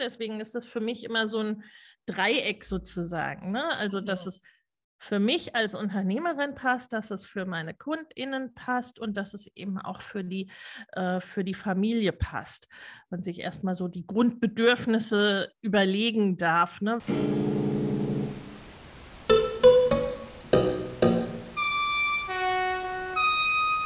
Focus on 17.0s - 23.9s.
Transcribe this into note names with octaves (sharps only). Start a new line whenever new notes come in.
C2 A#2 D3 G#3
A4
B4
C#4
B1
A#1
D6
F#4
F#4
D#6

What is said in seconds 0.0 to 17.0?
Deswegen ist das für mich immer so ein Dreieck sozusagen. Ne? Also, dass es für mich als Unternehmerin passt, dass es für meine KundInnen passt und dass es eben auch für die, äh, für die Familie passt. Man sich erstmal so die Grundbedürfnisse überlegen darf, ne?